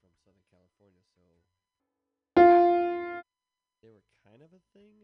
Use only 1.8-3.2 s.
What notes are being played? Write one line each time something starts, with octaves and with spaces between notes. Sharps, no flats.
F4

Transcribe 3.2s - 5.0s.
they were kind of a thing,